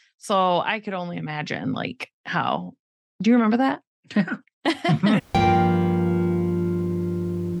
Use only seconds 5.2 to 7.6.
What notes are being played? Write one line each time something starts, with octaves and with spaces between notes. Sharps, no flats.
G2 F3 A#3 G5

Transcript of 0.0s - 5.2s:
So I could only imagine like how do you remember that? Yeah.